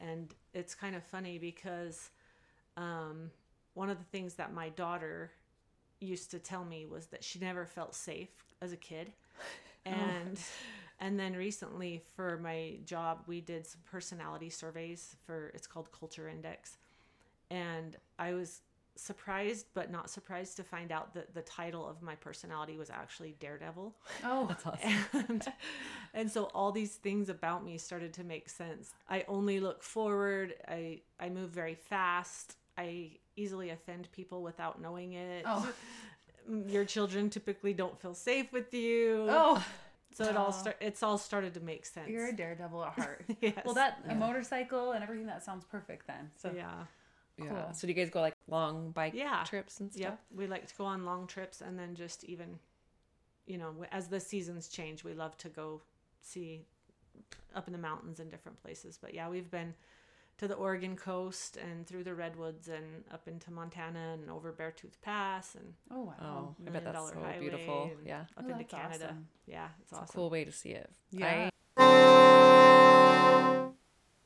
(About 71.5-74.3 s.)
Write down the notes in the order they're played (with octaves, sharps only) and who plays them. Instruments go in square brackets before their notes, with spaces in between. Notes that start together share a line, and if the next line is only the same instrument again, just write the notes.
[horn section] D3 F#3 C4